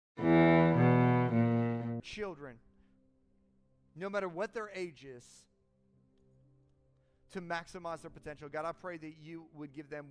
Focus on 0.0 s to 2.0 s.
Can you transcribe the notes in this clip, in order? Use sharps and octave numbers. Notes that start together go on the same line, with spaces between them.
E2 E3
B2
A#2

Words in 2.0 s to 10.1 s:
children no matter what their age is, to maximize their potential. God, I pray that you would give them